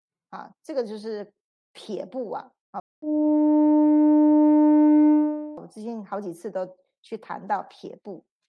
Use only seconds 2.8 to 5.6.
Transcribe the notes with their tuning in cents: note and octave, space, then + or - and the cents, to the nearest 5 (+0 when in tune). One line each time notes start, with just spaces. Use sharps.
D4 +45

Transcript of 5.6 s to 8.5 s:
我之前好几次都去谈到撇步